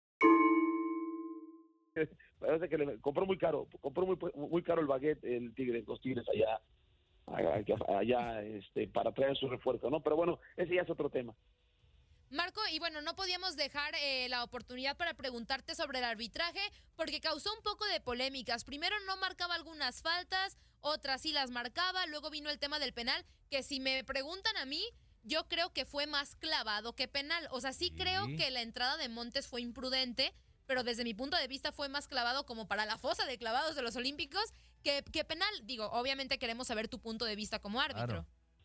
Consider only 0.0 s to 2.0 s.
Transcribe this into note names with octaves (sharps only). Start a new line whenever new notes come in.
D#4 E4 A4 C6 C#7